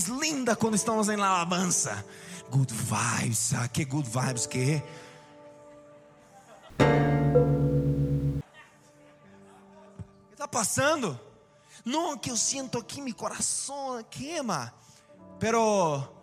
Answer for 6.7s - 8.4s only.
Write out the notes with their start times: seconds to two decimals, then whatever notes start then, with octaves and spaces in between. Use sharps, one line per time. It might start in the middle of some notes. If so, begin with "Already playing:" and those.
6.80 C#2 D3 A#3
7.35 B4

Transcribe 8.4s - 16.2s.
O está passando? No, que eu siento aqui, meu coração queima. Pero,